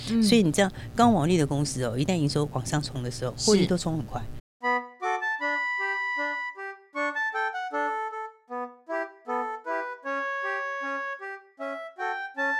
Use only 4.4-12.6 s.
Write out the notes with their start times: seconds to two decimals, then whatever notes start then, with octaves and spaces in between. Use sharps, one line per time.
4.63 B3 B5
5.02 F#4 A4 D6
5.21 A5
5.40 D4 B5
5.79 G4
6.18 D4
6.57 G4
6.95 D4 C#6
7.15 A5
7.34 A4 G5
7.54 F#5
7.73 D4 A4
8.12 A4
8.50 B3
8.89 E4 G4
9.27 B3 A4
9.66 E4 G4 B4
10.05 C#4 C#5
10.44 G4
10.82 C#4
11.21 G4
11.60 C#4 E5
11.98 F#4 A4 G5
12.37 C#4 A5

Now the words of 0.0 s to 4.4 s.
所以你知道高毛利的公司哦，一旦营收都往上冲的时候，获利都冲很快。